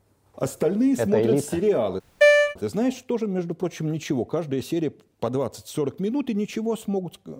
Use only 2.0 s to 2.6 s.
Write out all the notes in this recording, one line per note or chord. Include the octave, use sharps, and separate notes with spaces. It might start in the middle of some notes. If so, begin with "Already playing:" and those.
D5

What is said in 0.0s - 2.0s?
Остальные это смотрят элита. сериалы.